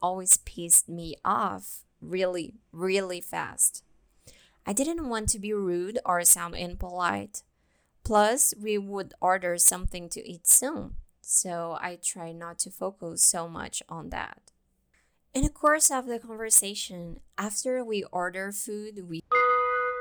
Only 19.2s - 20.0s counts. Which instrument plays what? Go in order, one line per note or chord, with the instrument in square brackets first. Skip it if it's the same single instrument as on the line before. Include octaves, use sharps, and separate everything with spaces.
[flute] B4 [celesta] D#6 C7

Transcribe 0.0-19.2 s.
always pissed me off really, really fast. I didn't want to be rude or sound impolite. Plus, we would order something to eat soon, so I tried not to focus so much on that. In the course of the conversation, after we ordered food, we